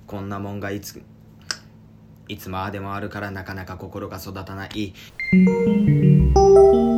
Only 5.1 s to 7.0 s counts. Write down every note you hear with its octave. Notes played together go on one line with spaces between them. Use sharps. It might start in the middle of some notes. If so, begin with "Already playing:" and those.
C7
F#3
A#4
G#3
D3
F#3
C2
G4
E5
A#3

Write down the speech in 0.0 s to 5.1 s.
こんなもんがいついつまでもあるからなかなか心が育たない。